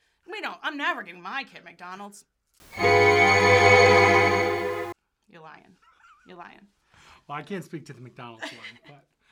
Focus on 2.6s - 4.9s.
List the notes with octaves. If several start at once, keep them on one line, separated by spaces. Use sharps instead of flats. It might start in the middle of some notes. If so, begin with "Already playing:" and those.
G2 F4 G#4 B4 G5 C#7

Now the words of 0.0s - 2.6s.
We don't i'm never giving my kid mcdonald's.